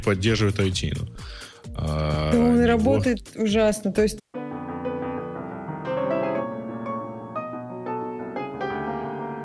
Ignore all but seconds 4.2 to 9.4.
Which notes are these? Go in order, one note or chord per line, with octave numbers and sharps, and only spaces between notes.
D3 B3 B4
F2
F2
D3 B3 B4
F2
F2
C2
C2
D#3
C3 C4 C5
C#4 C#5
G3
E4 E5
C3 G#4 G#5
A#2 C#5 C#6
A3
A#2
A3 C#5 C#6
A#2
F3
B2 D#5 D#6
B2
F#3
B2 A4 A5
B2
C2
C#3 G#4 G#5
D2
G4 G5
D2
A#3
D2
A#3